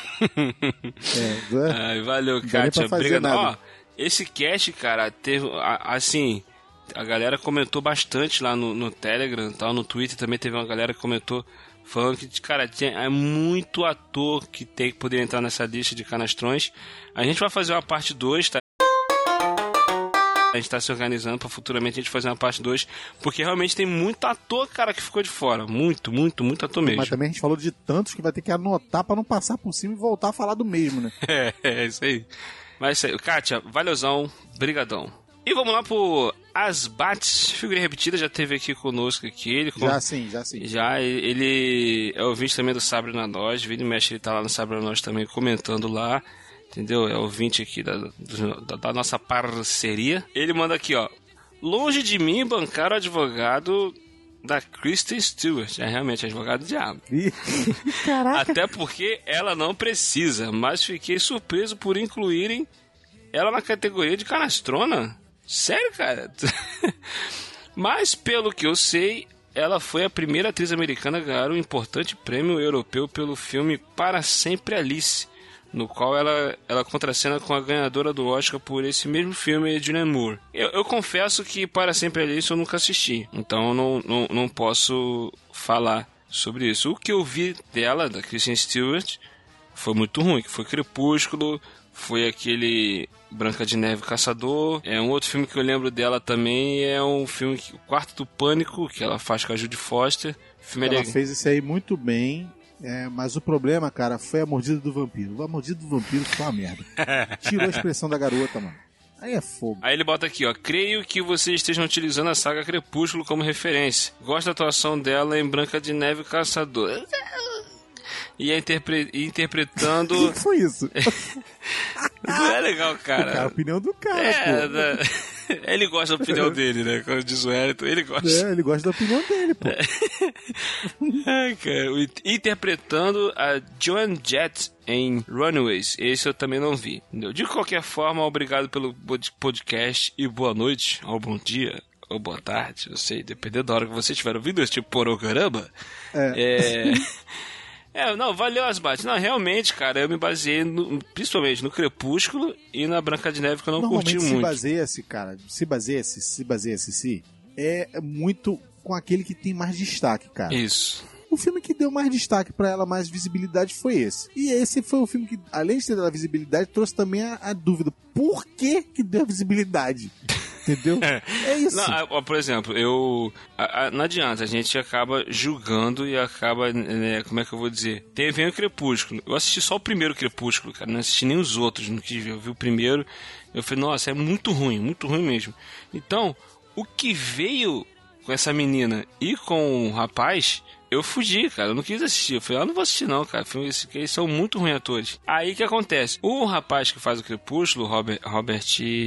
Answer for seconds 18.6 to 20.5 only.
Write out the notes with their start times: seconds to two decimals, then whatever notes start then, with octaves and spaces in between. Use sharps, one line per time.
18.80 C5
19.10 C#5
19.26 F4
19.40 F3
19.57 G#3
19.74 D5
19.88 F#3
20.14 G4
20.36 G4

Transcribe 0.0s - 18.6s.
é, né? Ai, valeu, Kátia. Obrigado. Ó, esse cast, cara, teve. Assim, a galera comentou bastante lá no, no Telegram tal, no Twitter também teve uma galera que comentou falando que, cara, tem, é muito ator que tem que poder entrar nessa lista de canastrões. A gente vai fazer uma parte 2, tá?